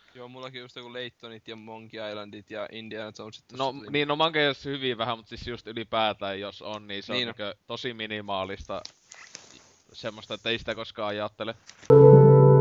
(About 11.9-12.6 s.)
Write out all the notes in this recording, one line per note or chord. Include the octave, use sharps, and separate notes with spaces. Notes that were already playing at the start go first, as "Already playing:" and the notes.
Already playing: C#3 A4 B4
G3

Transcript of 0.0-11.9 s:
Joo, mullakin just joku Laytonit ja Monkey Islandit ja Indiana Jonesit. No tuli. niin, no mankeissa hyvin vähän, mutta siis just ylipäätään jos on, niin se Niin on niinkö tosi minimaalista semmoista, että ei sitä koskaan ajattele.